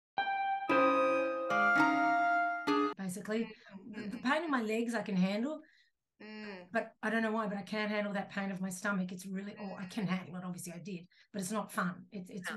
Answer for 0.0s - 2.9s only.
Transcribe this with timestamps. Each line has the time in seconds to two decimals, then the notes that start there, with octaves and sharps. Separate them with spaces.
0.18 G5
0.69 C#4 E4 C5 D#6
1.50 G#3 D5 F5
1.75 C#4 D#4 A#5
2.67 D4 G#4